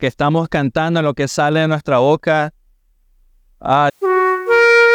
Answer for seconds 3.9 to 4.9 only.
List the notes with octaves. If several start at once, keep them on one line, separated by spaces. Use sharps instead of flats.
G4
F#4
A#4